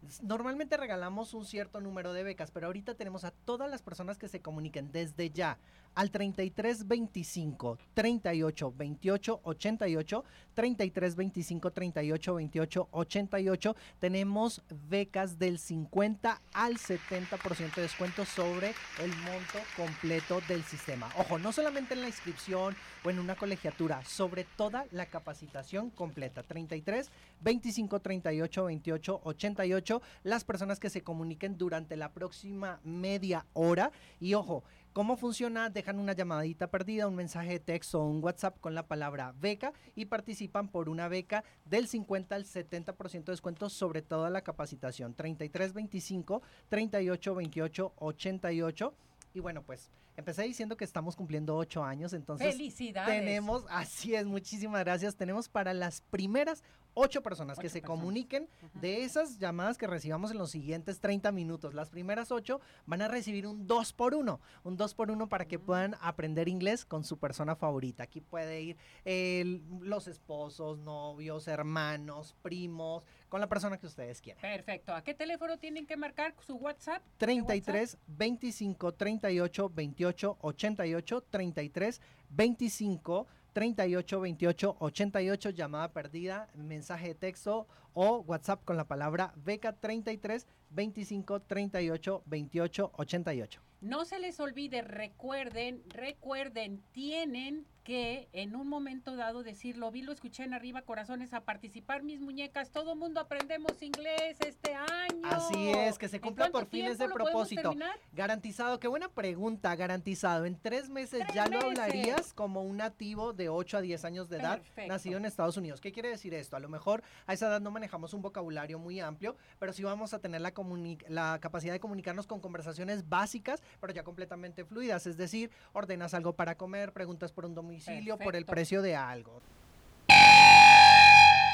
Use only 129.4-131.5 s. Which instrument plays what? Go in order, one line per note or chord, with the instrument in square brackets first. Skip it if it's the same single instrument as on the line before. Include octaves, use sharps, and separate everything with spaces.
[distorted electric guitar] G5 G#5